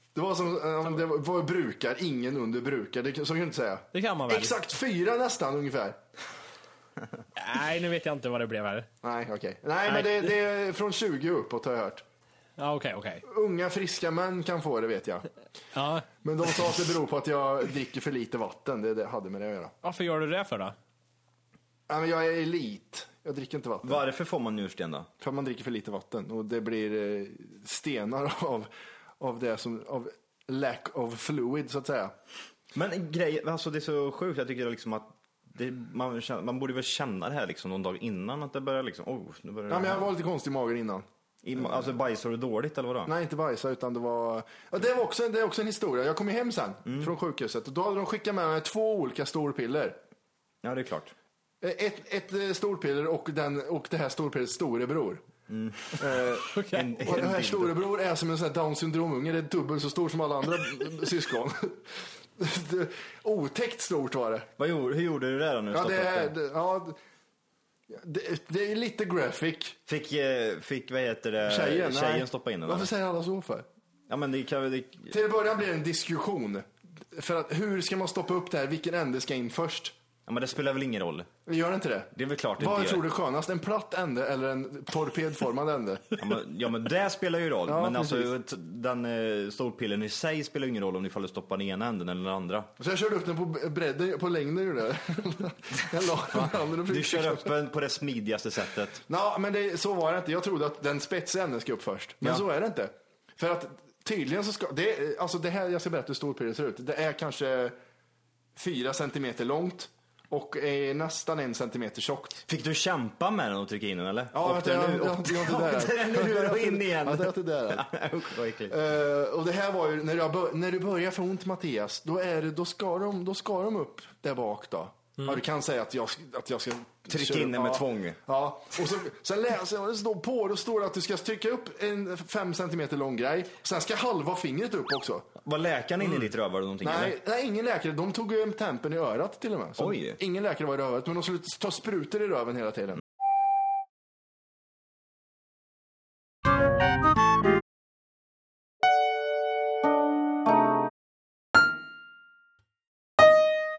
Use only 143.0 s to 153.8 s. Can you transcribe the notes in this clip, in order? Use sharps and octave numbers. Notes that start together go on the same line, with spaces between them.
G5
F#1 B1 C#4 C5 D6
A#2 C#5
C3 F#5 G5 A#5
D#4 D#6
A1 A3 A5 C#6
G#3 F4 G4 D#5
A4 D5 F#5
D4 D#5
C3 A3 D#4 G#4
F6
D#5